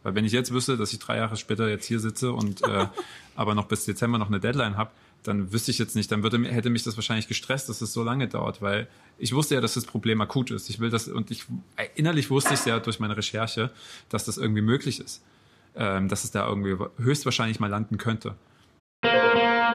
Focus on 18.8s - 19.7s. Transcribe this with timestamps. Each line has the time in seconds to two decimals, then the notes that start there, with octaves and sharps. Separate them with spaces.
19.04 A#3 A#4
19.14 C5
19.23 A#4
19.36 A#3